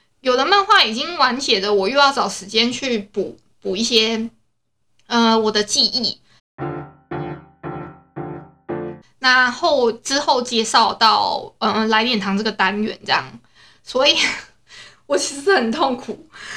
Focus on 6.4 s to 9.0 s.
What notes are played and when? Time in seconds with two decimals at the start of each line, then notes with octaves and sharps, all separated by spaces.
6.58 F1 D#2 D3 F3
7.11 F1 D#2 D3 F3
7.63 F1 D#2 D3 F3
8.16 F1 D#2 D3 F3
8.69 F2 D3 F3 A3 D4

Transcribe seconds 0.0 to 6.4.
有的漫画已经完结的，我又要找时间去补补一些，呃，我的记忆。